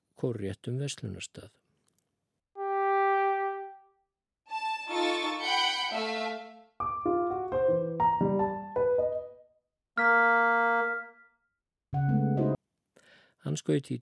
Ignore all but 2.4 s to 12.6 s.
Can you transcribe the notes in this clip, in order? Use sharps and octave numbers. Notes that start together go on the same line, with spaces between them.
G4
A5
D#4 F4 A4 C#6 A6
F#5 G5 B5 G6 C#7
A3 E5 F5
D6
F4
F#4
C5
E3
A#5
G3
A5
B4
D#5
A#3 F6 B6
C#3 F#5
G#3 A3 B3
D#4 E4 F#4 C5 D#5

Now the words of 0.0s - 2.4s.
korréttum verslunarstað.